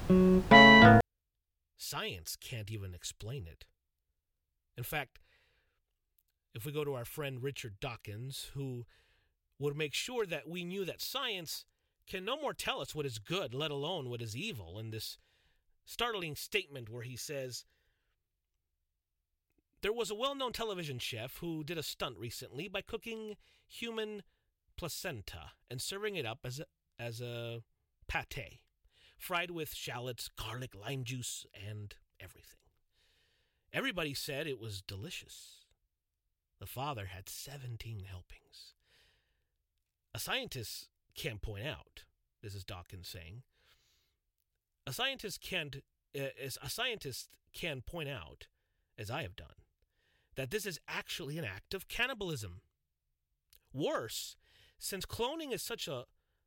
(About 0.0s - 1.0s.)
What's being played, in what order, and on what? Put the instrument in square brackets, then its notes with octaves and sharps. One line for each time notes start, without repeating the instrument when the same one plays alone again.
[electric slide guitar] F#3
[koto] C#3 [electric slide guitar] A3 [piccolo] B5
[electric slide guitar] A2 [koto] A#3 B3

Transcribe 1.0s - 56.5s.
Science can't even explain it. In fact, if we go to our friend Richard Dawkins, who would make sure that we knew that science can no more tell us what is good, let alone what is evil, in this startling statement where he says, There was a well known television chef who did a stunt recently by cooking human placenta and serving it up as a, as a pate, fried with shallots, garlic, lime juice, and everything. Everybody said it was delicious. The father had 17 helpings. A scientist can't point out, this is Dawkins saying, a scientist can't, uh, a scientist can point out, as I have done, that this is actually an act of cannibalism. Worse, since cloning is such a